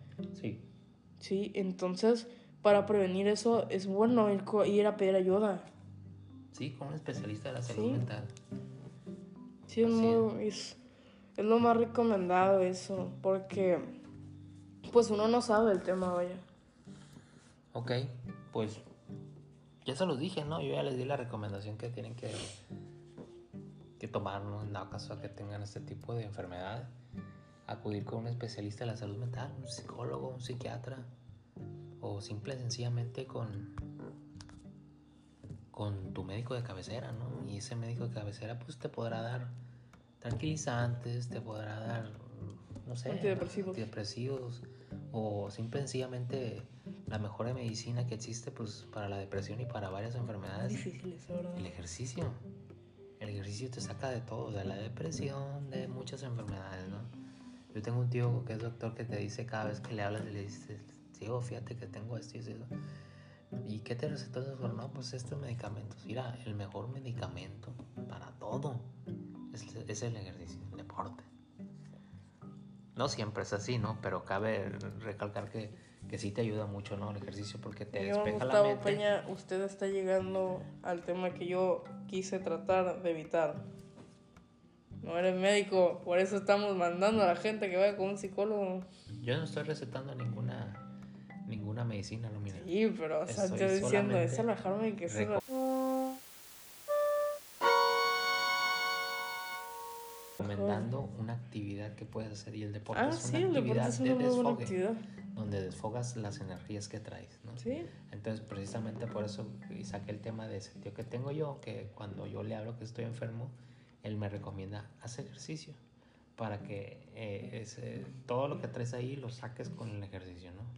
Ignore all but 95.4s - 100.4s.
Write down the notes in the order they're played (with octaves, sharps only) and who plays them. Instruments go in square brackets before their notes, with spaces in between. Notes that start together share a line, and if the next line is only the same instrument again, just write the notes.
[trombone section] C4
[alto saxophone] D5
[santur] A#4 C#5 B5 [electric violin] F#5 C#6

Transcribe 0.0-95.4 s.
Sí. Sí, entonces, para prevenir eso, es bueno ir, ir a pedir ayuda. Sí, con un especialista de la salud Sí. mental. Sí, es, Así muy- es, es lo más recomendado eso, porque pues uno no sabe el tema, vaya. Ok, pues ya se los dije, ¿no? Yo ya les di la recomendación que tienen que, que tomar, ¿no? En dado caso de que tengan este tipo de enfermedad, acudir con un especialista de la salud mental, un psicólogo, un psiquiatra, o simple y sencillamente con, con tu médico de cabecera, ¿no? Y ese médico de cabecera, pues te podrá dar tranquilizantes, te podrá dar, no sé, Antidepresivos. antidepresivos, o simple y sencillamente la mejor medicina que existe, pues para la depresión y para varias enfermedades. Difícil eso, ¿verdad? El ejercicio. El ejercicio te saca de todo, de la depresión, de muchas enfermedades, ¿no? Yo tengo un tío que es doctor que te dice cada vez que le hablas y le dices, tío, fíjate que tengo esto y eso. ¿Y qué te recetó el doctor? No, pues estos medicamentos. Mira, el mejor medicamento para todo es, es el ejercicio, el deporte. No siempre es así, ¿no? Pero cabe recalcar que, que sí te ayuda mucho, ¿no? El ejercicio porque te Señor despeja la Gustavo mente. Peña, usted está llegando al tema que yo quise tratar de evitar. No eres médico, por eso estamos mandando a la gente que vaya con un psicólogo. Yo no estoy recetando ninguna ninguna medicina, no mira. Sí, pero o sea, Estoy diciendo, es alejarme que es el mejor.